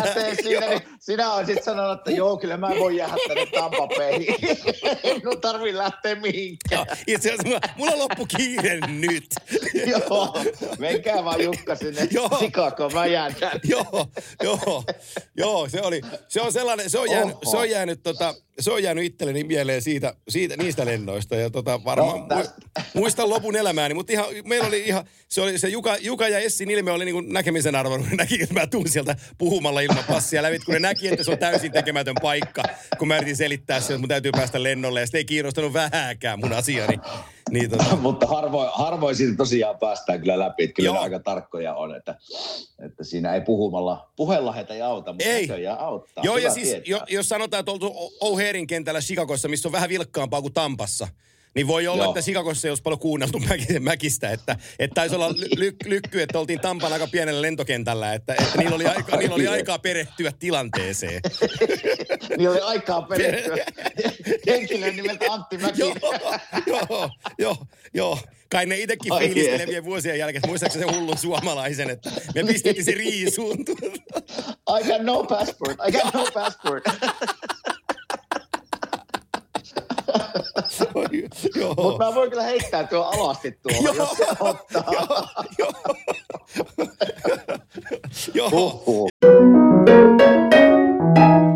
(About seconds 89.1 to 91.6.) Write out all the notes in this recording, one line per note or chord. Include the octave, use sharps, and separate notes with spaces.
F#3 B4
B3
D#4
F#3
A#3 A#4 C#5
A#3
A#3 C#5 E5
E4
C#4 D#5 F#5
F#4
F#4
E3
D#4 E5 G#5
E3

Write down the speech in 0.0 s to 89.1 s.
käteen siinä, niin sinä olisit sanonut, että joo, kyllä mä voin jäädä tänne Tampapeihin. Ei mun tarvi lähteä mihinkään. Ja Itse asiassa mulla, mulla loppu kiire nyt. Joo, menkää vaan Jukka sinne Joo. Chicagoon, mä jään tänne. joo, joo, joo, se oli, se on sellainen, se on jäänyt, Oho. se on jäänyt, tota, se on jäänyt itselleni mieleen siitä, siitä niistä lennoista ja tota, varmaan No, tästä- mu, muistan lopun elämääni, mutta ihan, meillä oli ihan, se oli se Juka, Juka ja Essin ilme oli niin kuin näkemisen arvoinen, ne näki, että mä tuun sieltä puhumalla ilman passia lävit, kun ne näki, että se on täysin tekemätön paikka, kun mä yritin selittää sen, että mun täytyy päästä lennolle ja sitten ei kiinnostanut vähääkään mun asiani. Niin tota, Mutta harvoin, harvoin siitä tosiaan päästään kyllä läpi. Että kyllä aika tarkkoja on, että, että siinä ei puhumalla, puhella heitä ei auta, mutta Ei. auttaa. Joo, ja Hyvä siis tietää. jo, jos sanotaan, että oltu O- O'Harein kentällä Chicagossa, missä on vähän vilkkaampaa kuin Tampassa, niin voi olla, Joo. että Chicagossa ei olisi paljon kuunneltu mäki- mäkistä, että, että taisi olla ly- ly- lykky, että oltiin Tampan aika pienellä lentokentällä, että, että niillä, oli aika, niillä oli aikaa perehtyä tilanteeseen. Niin oli aikaa perehtyä henkilön nimeltä Antti Mäki. joo, joo, joo, joo. Kai ne itsekin fiilistelevien vuosien jälkeen, muistaakseni se hullun suomalaisen, että me pistettiin se riisuun. I got no passport, I got no passport. Mutta mä voin kyllä heittää tuo alasti tuohon, jos se ottaa. joo, joo, Huhhuh.